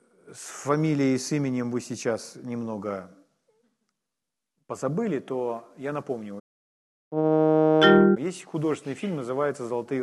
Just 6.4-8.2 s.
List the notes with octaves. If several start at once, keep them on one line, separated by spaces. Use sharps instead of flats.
D#3
G3 F4 G4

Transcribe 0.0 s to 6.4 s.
с фамилией с именем вы сейчас немного позабыли, то я напомню,